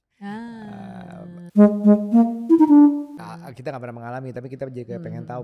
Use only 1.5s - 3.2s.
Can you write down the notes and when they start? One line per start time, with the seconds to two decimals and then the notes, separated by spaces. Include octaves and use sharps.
1.56 G#3
1.84 G#3
2.12 A#3
2.50 E4
2.59 D#4
2.68 D4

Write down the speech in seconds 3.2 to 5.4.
Uh, kita nggak pernah mengalami, tapi kita juga pengen tahu.